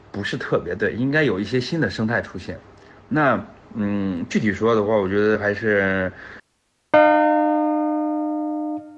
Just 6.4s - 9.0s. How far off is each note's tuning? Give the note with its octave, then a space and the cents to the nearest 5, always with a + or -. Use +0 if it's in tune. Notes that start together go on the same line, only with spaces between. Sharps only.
D#4 -40 F5 +0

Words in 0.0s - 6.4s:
不是特别对，应该有一些新的生态出现。那嗯，具体说的话，我觉得还是，